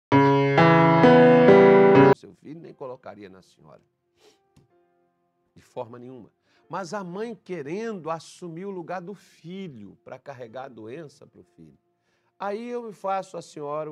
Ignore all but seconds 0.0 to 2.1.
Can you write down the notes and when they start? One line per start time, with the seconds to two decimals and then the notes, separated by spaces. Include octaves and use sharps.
0.12 C#3
0.58 E3
1.03 B3
1.48 G3
1.95 C#3